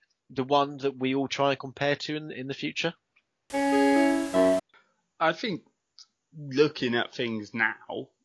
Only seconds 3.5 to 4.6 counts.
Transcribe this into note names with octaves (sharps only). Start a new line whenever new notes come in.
C#4
G#4
E4
F#2 E5